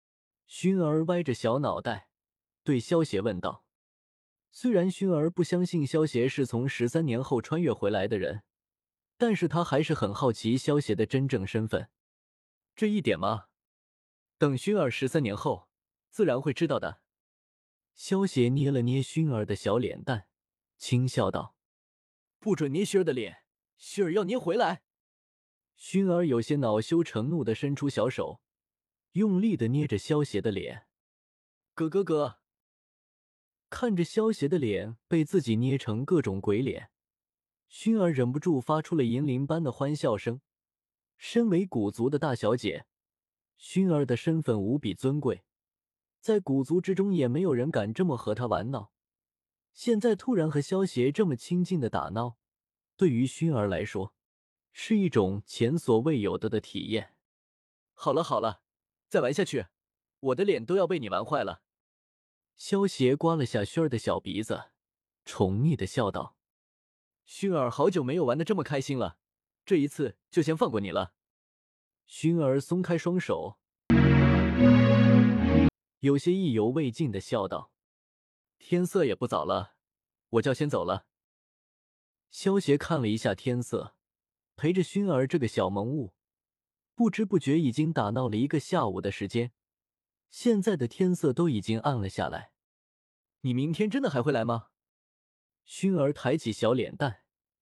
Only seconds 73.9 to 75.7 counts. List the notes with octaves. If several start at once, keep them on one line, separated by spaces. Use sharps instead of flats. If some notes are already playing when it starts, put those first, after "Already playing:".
Already playing: D#2 C#3 F#3 A#3 E4
A#2 G#3 B3 C#5
E2 D#3 A#3 C#4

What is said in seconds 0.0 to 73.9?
薰儿歪着小脑袋对萧邪问道。虽然薰儿不相信萧邪是从十三年后穿越回来的人，但是他还是很好奇萧邪的真正身份。这一点吗？等熏儿十三年后，自然会知道的。萧邪捏了捏熏儿的小脸蛋，轻笑道：“不准捏熏儿的脸，熏儿要捏回来。”薰儿有些恼羞成怒的伸出小手，用力的捏着萧邪的脸。哥哥哥，看着萧邪的脸被自己捏成各种鬼脸，薰儿忍不住发出了银铃般的欢笑声。身为古族的大小姐，薰儿的身份无比尊贵，在古族之中也没有人敢这么和她玩闹。现在突然和萧邪这么亲近的打闹，对于薰儿来说。是一种前所未有的的体验。好了好了，再玩下去，我的脸都要被你玩坏了。萧邪刮了下薰儿的小鼻子，宠溺的笑道：“薰儿好久没有玩的这么开心了，这一次就先放过你了。”薰儿松开双手，